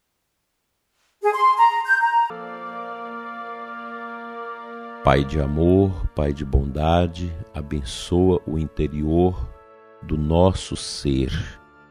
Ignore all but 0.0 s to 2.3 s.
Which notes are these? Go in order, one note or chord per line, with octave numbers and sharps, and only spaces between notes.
G#4
C6
A#5
G6
A#5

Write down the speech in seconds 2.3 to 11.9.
Pai de amor, Pai de bondade, abençoa o interior do nosso ser.